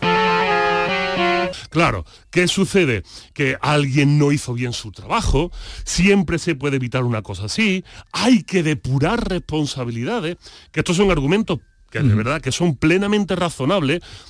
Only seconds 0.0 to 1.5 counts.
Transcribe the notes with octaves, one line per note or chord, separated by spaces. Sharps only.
F3 A4
F#3
F3
F#3
F3 G#4
F#3 G4
F#3 F4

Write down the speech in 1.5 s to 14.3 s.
Claro, ¿qué sucede? Que alguien no hizo bien su trabajo, siempre se puede evitar una cosa así, hay que depurar responsabilidades, que estos son argumentos que de verdad que son plenamente razonables,